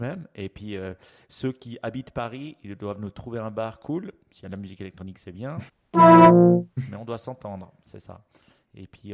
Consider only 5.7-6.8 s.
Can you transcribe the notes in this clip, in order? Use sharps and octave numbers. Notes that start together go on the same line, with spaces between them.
A#2 F3 E4